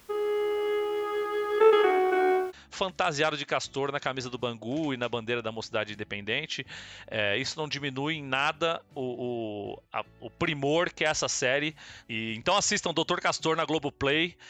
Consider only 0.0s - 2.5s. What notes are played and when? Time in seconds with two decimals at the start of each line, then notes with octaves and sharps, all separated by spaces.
0.10 G#4
1.60 A4
1.72 G#4
1.84 F#4
2.12 F#4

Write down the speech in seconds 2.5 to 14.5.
fantasiado de castor na camisa do Bangu e na bandeira da Mocidade Independente. É, isso não diminui em nada o, o, a, o primor que é essa série. E, então, assistam Doutor Castor na Globoplay.